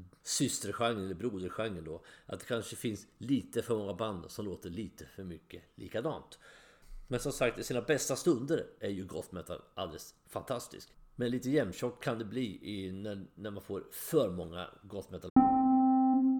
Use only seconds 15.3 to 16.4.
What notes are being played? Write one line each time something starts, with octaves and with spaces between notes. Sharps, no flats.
C4